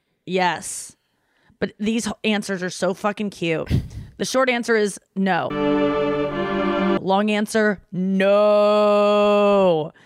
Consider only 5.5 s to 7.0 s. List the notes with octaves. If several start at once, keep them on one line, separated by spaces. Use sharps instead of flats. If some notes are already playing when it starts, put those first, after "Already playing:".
Already playing: D3 G3 D4 A4 D5
G3 D4 F4 D5